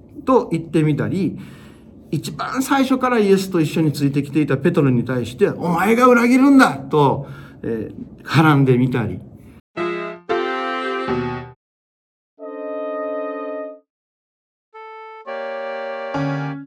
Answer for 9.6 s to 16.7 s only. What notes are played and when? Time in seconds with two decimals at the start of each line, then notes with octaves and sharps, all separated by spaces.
9.77 F3 G#3 E5
10.29 C4 F4 G4 A4
11.08 D#2 B2
12.41 C#4 D4 A4 C5 D#5
14.74 A4
15.27 A#3 G4 C#5 D5
16.14 D3 C#4